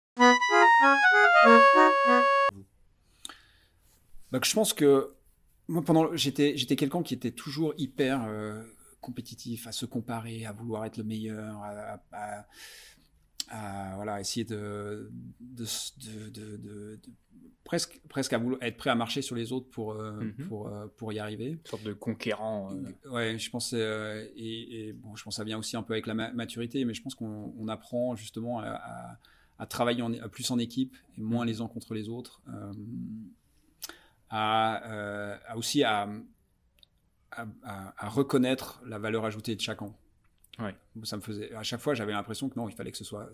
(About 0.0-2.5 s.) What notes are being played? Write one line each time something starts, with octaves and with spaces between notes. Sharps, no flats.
B3 B5
B5
F4 G#4
A#5
C#4 G#5
F#5
G#4
F5
D#5
A#3 C#5
D#4 F#4
B3